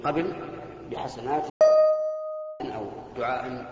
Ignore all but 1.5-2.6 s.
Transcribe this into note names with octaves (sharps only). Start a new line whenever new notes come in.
D#5